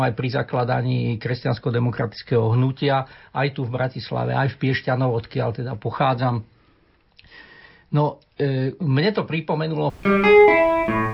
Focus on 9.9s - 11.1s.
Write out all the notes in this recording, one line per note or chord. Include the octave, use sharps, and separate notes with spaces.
G3
G#4
E4
A2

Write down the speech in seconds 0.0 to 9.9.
aj pri zakladaní kresťansko-demokratického hnutia, aj tu v Bratislave, aj v Piešťanov, odkiaľ teda pochádzam. No, e, mne to pripomenulo